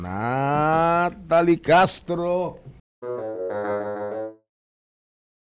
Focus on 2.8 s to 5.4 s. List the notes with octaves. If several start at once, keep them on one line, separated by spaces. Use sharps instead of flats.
B2
A2
F#2
G#2
G#2
G#2
G#2
A2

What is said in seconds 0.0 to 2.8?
Natalie Castro.